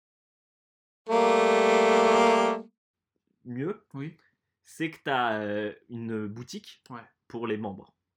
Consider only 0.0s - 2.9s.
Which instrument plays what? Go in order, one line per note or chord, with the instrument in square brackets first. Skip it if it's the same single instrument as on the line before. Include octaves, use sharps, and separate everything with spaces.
[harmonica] G3 A3 A#3